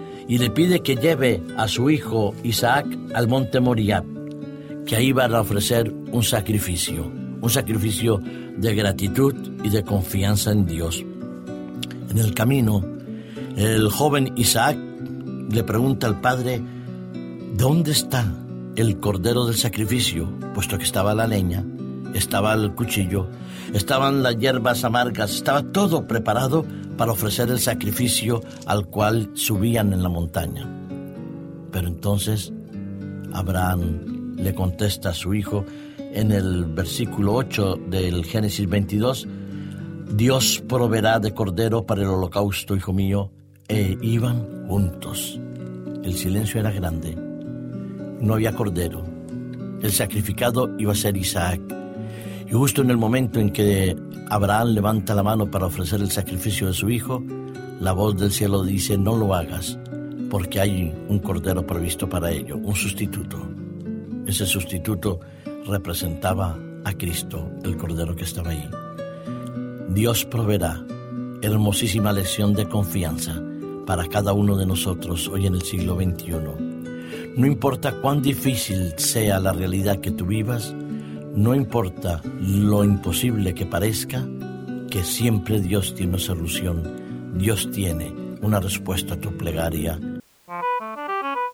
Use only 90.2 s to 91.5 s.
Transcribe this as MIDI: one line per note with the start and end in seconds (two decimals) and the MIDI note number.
90.49 90.61 53
90.62 90.79 71
90.80 90.95 57
90.96 91.05 62
91.08 91.22 67
91.23 91.32 61
91.35 91.46 71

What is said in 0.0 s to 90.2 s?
y le pide que lleve a su hijo Isaac al monte Moriah, que ahí van a ofrecer un sacrificio, un sacrificio de gratitud y de confianza en Dios. En el camino, el joven Isaac le pregunta al padre, ¿dónde está el cordero del sacrificio? Puesto que estaba la leña, estaba el cuchillo, estaban las hierbas amargas, estaba todo preparado para ofrecer el sacrificio al cual subían en la montaña. Pero entonces Abraham le contesta a su hijo en el versículo 8 del Génesis 22, Dios proveerá de cordero para el holocausto, hijo mío, e iban juntos. El silencio era grande. No había cordero. El sacrificado iba a ser Isaac. Y justo en el momento en que Abraham levanta la mano para ofrecer el sacrificio de su hijo, la voz del cielo dice, no lo hagas, porque hay un cordero previsto para ello, un sustituto. Ese sustituto representaba a Cristo, el cordero que estaba ahí. Dios proveerá hermosísima lección de confianza para cada uno de nosotros hoy en el siglo XXI. No importa cuán difícil sea la realidad que tú vivas, no importa lo imposible que parezca, que siempre Dios tiene una solución, Dios tiene una respuesta a tu plegaria,